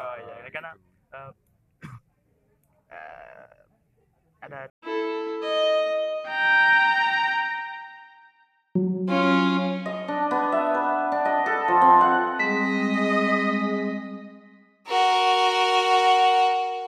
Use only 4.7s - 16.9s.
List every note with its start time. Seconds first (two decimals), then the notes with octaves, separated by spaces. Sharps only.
4.83 E4 A4
5.42 D#5
6.30 G5 A#5
8.75 F#3
9.08 C#4 F4
9.86 D#5
10.08 D4
10.31 B3
10.52 E5
10.74 B4
11.12 D4
11.25 D#5
11.46 A4
11.68 F3
11.82 C4
12.01 F#5
12.39 G3 G#3 C4 D#5 B6
14.87 F#4 A#4